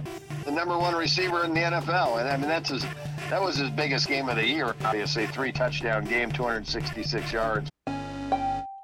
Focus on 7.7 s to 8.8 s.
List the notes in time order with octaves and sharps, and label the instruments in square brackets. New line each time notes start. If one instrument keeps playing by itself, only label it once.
[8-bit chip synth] G1 C#4 [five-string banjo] G#5
[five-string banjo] G5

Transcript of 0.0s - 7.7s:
the number one receiver in the NFL, and I mean that's his. That was his biggest game of the year. Obviously, three touchdown game, 266 yards.